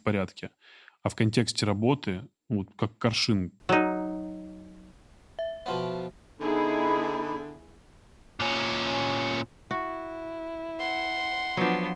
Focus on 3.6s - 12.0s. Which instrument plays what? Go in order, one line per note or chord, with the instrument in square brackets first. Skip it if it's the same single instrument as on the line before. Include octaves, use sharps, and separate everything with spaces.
[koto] F#3 D#4
[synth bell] E5
[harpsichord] B2 F3 B3
[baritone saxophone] D3 [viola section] B3 E4 G#4 [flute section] D#4 B5
[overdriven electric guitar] A#2 C#4
[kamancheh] E4 [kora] F#4
[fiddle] F#5 [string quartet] C6
[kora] F3 F#3 [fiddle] B3 D4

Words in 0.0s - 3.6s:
порядке. А в контексте работы, вот как коршин